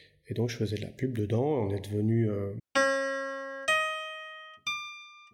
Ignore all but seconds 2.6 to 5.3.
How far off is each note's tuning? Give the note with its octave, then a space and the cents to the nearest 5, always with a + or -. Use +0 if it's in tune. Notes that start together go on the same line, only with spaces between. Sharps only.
C#4 -35
D#5 +15
D6 +25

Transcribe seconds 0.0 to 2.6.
Et donc je faisais de la pub dedans, on est devenus